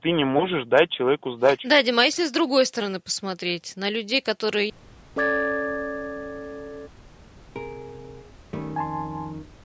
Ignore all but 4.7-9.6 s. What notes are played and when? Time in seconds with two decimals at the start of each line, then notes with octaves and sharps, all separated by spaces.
5.16 C#4 A4 D5 D6 G#6 A6
7.56 C3 G#4 A#4
8.53 D#3 G3 A3 C#4
8.76 F2 G#5 A5 C6